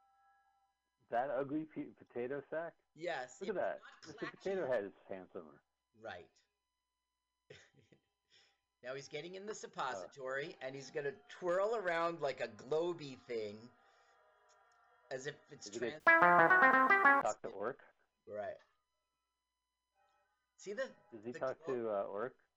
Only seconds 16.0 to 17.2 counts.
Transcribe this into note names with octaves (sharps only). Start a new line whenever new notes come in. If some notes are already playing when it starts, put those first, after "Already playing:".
E4
F3
E3
F#4
C4
C4
G4
C#4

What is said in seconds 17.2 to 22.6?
talk to Orc? Right. See the Does he the talk to uh, Orc?